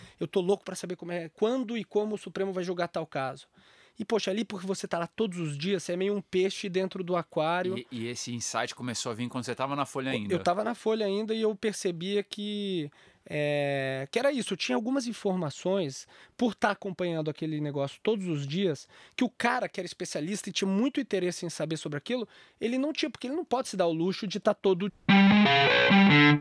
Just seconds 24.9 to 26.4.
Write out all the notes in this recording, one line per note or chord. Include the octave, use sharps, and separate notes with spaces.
G3
G#3
G#4 F5
B4 C#5
G3
D3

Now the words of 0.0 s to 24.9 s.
eu tô louco para saber como é, quando e como o Supremo vai julgar tal caso. E, poxa, ali porque você tá lá todos os dias, você é meio um peixe dentro do aquário. E, e esse insight começou a vir quando você estava na Folha ainda? Eu estava na Folha ainda e eu percebia que é, que era isso, tinha algumas informações por estar tá acompanhando aquele negócio todos os dias, que o cara que era especialista e tinha muito interesse em saber sobre aquilo, ele não tinha, porque ele não pode se dar o luxo de estar tá todo